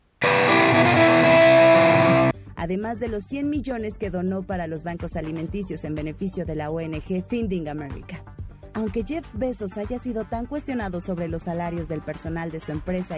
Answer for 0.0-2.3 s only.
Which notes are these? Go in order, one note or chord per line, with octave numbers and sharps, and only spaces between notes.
B2 B4 D5
B3
E4 G4
B2
B3 E4
F4
B2
E4
B3
C3 E4
C3
C4
F3
C3
C3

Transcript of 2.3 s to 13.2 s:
además de los 100 millones que donó para los bancos alimenticios en beneficio de la ONG Feeding America. Aunque Jeff Bezos haya sido tan cuestionado sobre los salarios del personal de su empresa